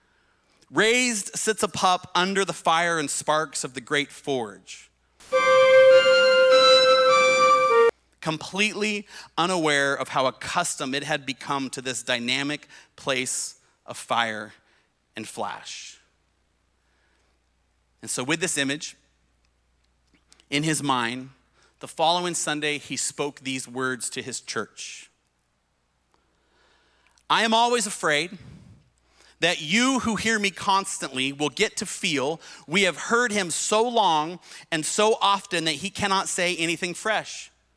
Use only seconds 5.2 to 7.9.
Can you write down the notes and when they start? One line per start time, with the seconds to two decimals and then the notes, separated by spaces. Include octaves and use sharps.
5.32 C5 D6
5.92 C5 F6
6.51 E6
7.10 D6
7.69 A#4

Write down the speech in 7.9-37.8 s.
completely unaware of how accustomed it had become to this dynamic place of fire and flash. And so, with this image in his mind, the following Sunday, he spoke these words to his church I am always afraid that you who hear me constantly will get to feel we have heard him so long and so often that he cannot say anything fresh.